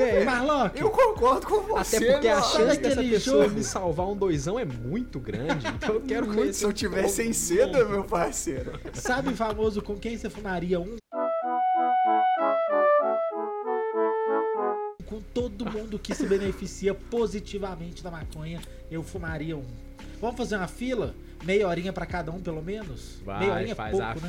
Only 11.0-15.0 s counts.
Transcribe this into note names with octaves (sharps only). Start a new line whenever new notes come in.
B3 D4 F#4 E5
B3 E4 F#5
B3 E4
A3 E4
G#3 C#4 E4 E5
G#3 D4 F#4 D5
A3 C#4 F#4 E5
A3 E4 G#4
B3 F#4 A4
A3 E4 A4
A3 C#4 E4
G#3 B3 F#4 G#4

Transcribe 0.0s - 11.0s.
velho. Marlock, Eu concordo com você. Até porque a chance dessa pessoa jogo? me salvar um doisão é muito grande. Então eu quero Muito, conhecer. se eu tivesse em seda, meu parceiro. sabe famoso com quem você fumaria um?